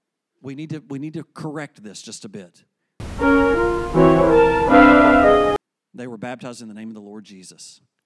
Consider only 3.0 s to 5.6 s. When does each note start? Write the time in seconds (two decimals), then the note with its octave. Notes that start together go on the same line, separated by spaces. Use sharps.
3.18 C#4 A#4
3.57 F4
3.94 E3 C4 E4 F#4 C#5
4.29 A#4 A5
4.67 C4 D4 B4 E5 F5
5.21 G#4 D#5